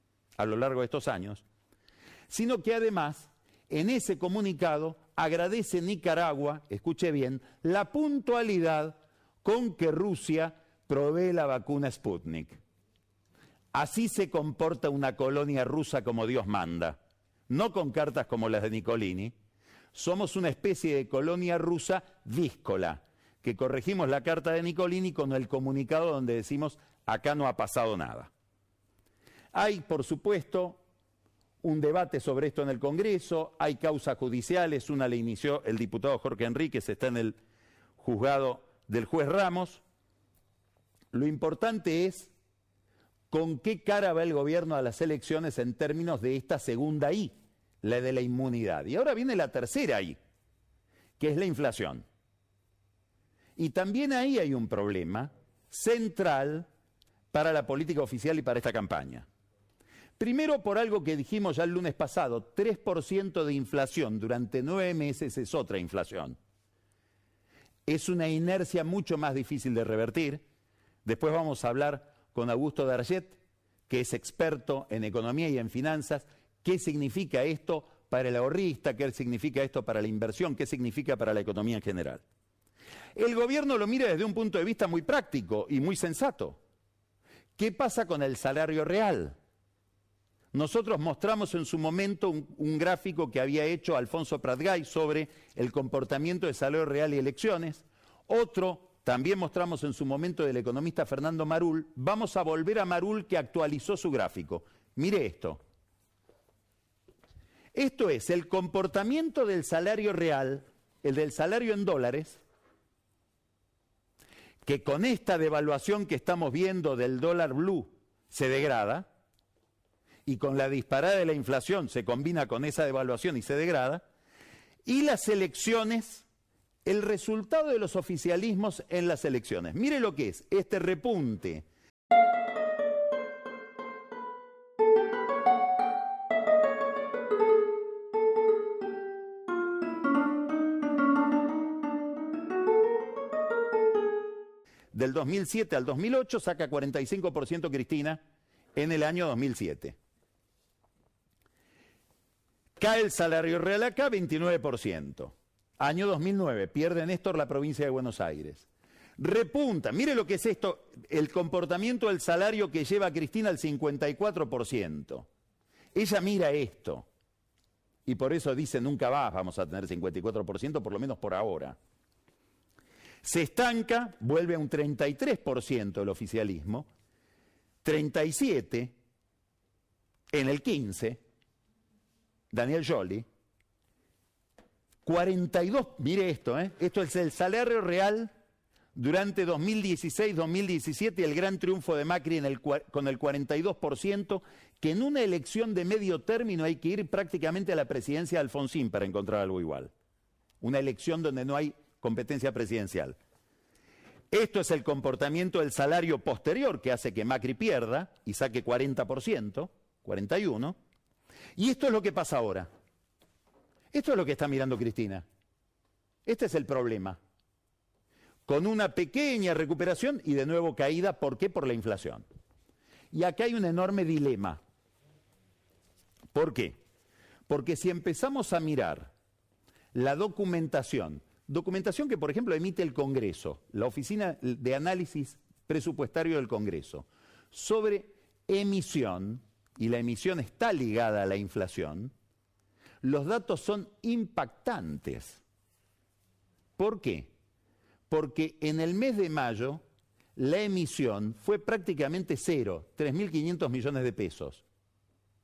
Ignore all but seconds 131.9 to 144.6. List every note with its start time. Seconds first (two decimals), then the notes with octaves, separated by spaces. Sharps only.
132.11 F5
132.33 E5
132.48 E5
132.56 D#5
132.79 D5
133.12 C5
133.46 C5
133.79 C5
134.12 B4
134.79 A4
134.96 G4
135.13 B4
135.29 C#5
135.46 F#5
135.79 G5
136.30 E5
136.47 D#5
136.63 C#5
136.81 C#5
136.96 D5
137.14 B4
137.31 G#4
137.40 A4
137.49 G#4
138.13 A4
138.36 A4
138.48 G#4
138.81 G4
139.48 F4
139.82 E4
140.04 C#4
140.14 D4
140.49 D#4
140.82 D4
140.98 C#4
141.15 D4
141.32 D4
141.49 D#4
141.83 D4
142.16 D#4
142.33 E4
142.50 F#4
142.67 A4
142.83 A#4
143.00 C5
143.16 C#5
143.33 D#5
143.50 A#4
143.72 A4
143.94 G#4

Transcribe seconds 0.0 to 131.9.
a lo largo de estos años, sino que además en ese comunicado agradece Nicaragua, escuche bien, la puntualidad con que Rusia provee la vacuna Sputnik. Así se comporta una colonia rusa como Dios manda, no con cartas como las de Nicolini. Somos una especie de colonia rusa díscola, que corregimos la carta de Nicolini con el comunicado donde decimos acá no ha pasado nada. Hay, por supuesto, un debate sobre esto en el Congreso, hay causas judiciales, una le inició el diputado Jorge Enríquez, está en el juzgado del juez Ramos. Lo importante es ¿Con qué cara va el gobierno a las elecciones en términos de esta segunda I, la de la inmunidad? Y ahora viene la tercera I, que es la inflación. Y también ahí hay un problema central para la política oficial y para esta campaña. Primero por algo que dijimos ya el lunes pasado, 3% de inflación durante nueve meses es otra inflación. Es una inercia mucho más difícil de revertir. Después vamos a hablar con Augusto Darget, que es experto en economía y en finanzas, qué significa esto para el ahorrista, qué significa esto para la inversión, qué significa para la economía en general. El gobierno lo mira desde un punto de vista muy práctico y muy sensato. ¿Qué pasa con el salario real? Nosotros mostramos en su momento un, gráfico que había hecho Alfonso Pratgay sobre el comportamiento de salario real y elecciones. Otro también mostramos en su momento del economista Fernando Marul, vamos a volver a Marul que actualizó su gráfico. Mire esto. Esto es el comportamiento del salario real, el del salario en dólares, que con esta devaluación que estamos viendo del dólar blue se degrada, y con la disparada de la inflación se combina con esa devaluación y se degrada, y las elecciones el resultado de los oficialismos en las elecciones. Mire lo que es, este repunte